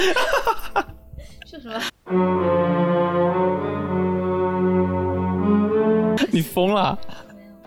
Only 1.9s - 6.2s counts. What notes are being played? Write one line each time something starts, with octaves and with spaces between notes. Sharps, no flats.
F#2 D3 F#3
F3
F#2 D3 F#3
G#3
F#3
F#2 C#3
F#3
G#3
F2 D3 A3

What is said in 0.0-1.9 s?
是什么？